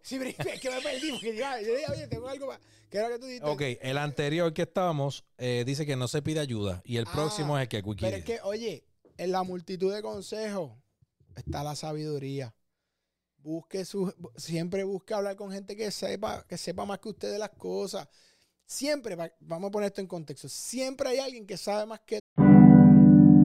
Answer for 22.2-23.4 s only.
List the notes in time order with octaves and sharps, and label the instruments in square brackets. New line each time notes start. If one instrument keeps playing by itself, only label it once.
[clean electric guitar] E2 D3 G3 B3 D4